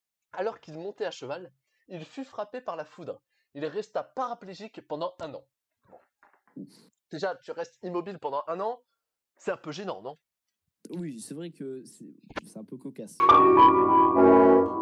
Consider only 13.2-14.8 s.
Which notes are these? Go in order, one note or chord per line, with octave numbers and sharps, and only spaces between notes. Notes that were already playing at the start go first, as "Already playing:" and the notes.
Already playing: C#6
D6
B5
F#2 E3 A3 C#4